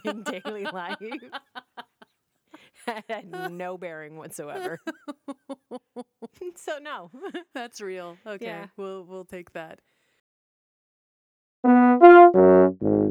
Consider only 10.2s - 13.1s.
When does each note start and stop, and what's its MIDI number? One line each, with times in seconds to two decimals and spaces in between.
11.65 11.93 59
12.01 12.22 65
12.33 12.65 42
12.80 13.07 32